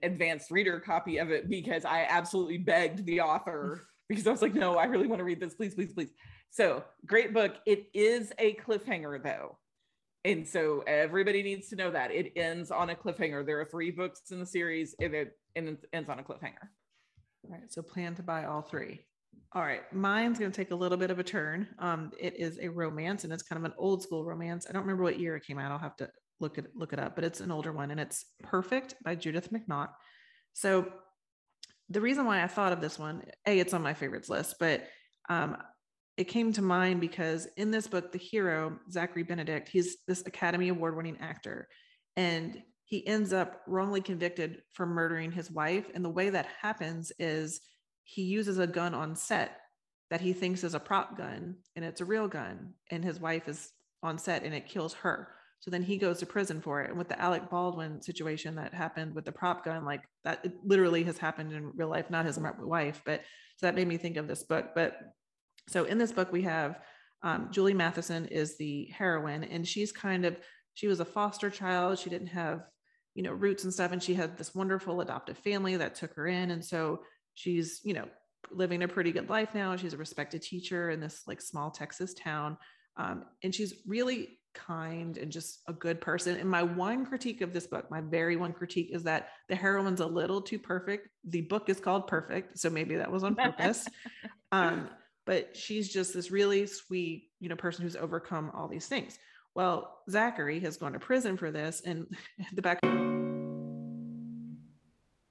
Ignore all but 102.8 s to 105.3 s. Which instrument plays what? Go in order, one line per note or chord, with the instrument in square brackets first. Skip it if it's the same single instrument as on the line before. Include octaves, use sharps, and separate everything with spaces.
[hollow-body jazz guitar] D3 A#3 F#4 C5 C#5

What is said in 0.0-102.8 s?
advanced reader copy of it because i absolutely begged the author because i was like no i really want to read this. Please please please. So great book. It is a cliffhanger though. And so everybody needs to know that. It ends on a cliffhanger. There are three books in the series and it, and it ends on a cliffhanger all right so plan to buy all three all right, mine's going to take a little bit of a turn. Um, it is a romance, and it's kind of an old school romance. I don't remember what year it came out. I'll have to look it look it up, but it's an older one, and it's Perfect by Judith McNaught. So, the reason why I thought of this one, a, it's on my favorites list, but um, it came to mind because in this book, the hero Zachary Benedict, he's this Academy Award winning actor, and he ends up wrongly convicted for murdering his wife. And the way that happens is he uses a gun on set that he thinks is a prop gun and it's a real gun and his wife is on set and it kills her. So then he goes to prison for it. And with the alec baldwin situation that happened with the prop gun like that it literally has happened in real life not his wife but so that made me think of this book. But so in this book we have um, julie mathison is the heroine and she's kind of she was a foster child. She didn't have you know roots and stuff. And she had this wonderful adoptive family that took her in. And so she's you know living a pretty good life now. She's a respected teacher in this like small texas town. Um, and she's really kind and just a good person. And my one critique of this book my very one critique is that the heroine's a little too perfect. The book is called perfect so maybe that was on purpose. Um, but she's just this really sweet you know person who's overcome all these things well, Zachary has gone to prison for this. And the back